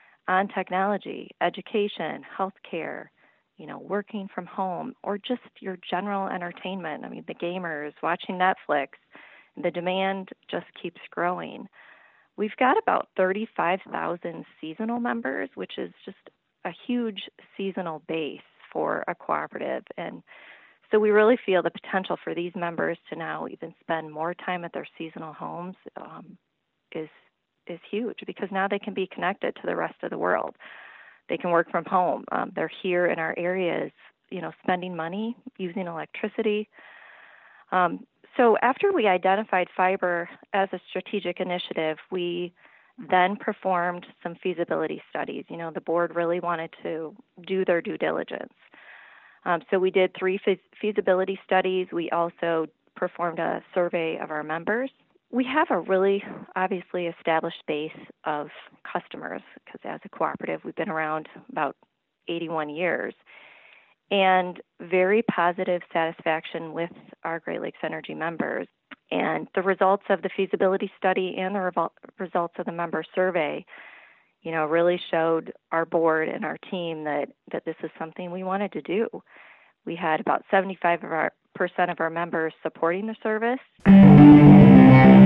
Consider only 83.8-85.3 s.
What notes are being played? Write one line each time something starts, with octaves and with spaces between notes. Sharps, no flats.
G3
D3
D4
D3
G3
C3
C4
C3
G3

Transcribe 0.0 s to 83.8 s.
on technology, education, healthcare, you know, working from home, or just your general entertainment. I mean, the gamers watching Netflix, the demand just keeps growing. We've got about 35,000 seasonal members, which is just a huge seasonal base for a cooperative. And so we really feel the potential for these members to now even spend more time at their seasonal homes um, is is huge because now they can be connected to the rest of the world. They can work from home. Um, they're here in our areas, you know, spending money, using electricity. Um, so after we identified fiber as a strategic initiative, we then performed some feasibility studies. You know, the board really wanted to do their due diligence. Um, so we did three feasibility studies. We also performed a survey of our members. We have a really obviously established base of customers because as a cooperative, we've been around about 81 years and very positive satisfaction with our Great Lakes Energy members. And the results of the feasibility study and the revol- results of the member survey, you know, really showed our board and our team that, that this is something we wanted to do. We had about 75 of our percent of our members supporting the service.